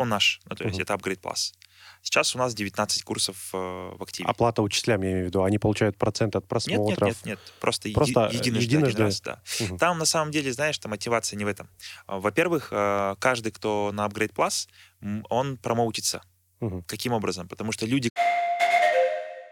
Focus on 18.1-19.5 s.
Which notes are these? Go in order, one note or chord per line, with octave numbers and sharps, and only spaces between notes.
F5
F5
F5
D#5
C5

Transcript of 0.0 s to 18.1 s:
он наш, ну, то есть uh-huh. это Upgrade Plus. Сейчас у нас 19 курсов э, в активе. Оплата учителям, я имею в виду, они получают процент от просмотров? Нет, нет, нет, нет. просто, просто еди- единожды, единожды раз, да. Угу. Там на самом деле, знаешь, там мотивация не в этом. Во-первых, э, каждый, кто на Upgrade Plus, он промоутится. Угу. Каким образом? Потому что люди,